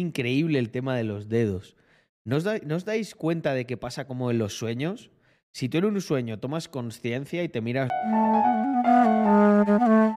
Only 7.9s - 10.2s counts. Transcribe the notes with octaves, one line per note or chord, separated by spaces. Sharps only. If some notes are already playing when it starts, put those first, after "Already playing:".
Already playing: F5 F#5
A3
A5
A5
G#5
B3 F#5
A3
C#4
B3
B3 F5
A3 F#5
G#3 A5
G#3
B3
A3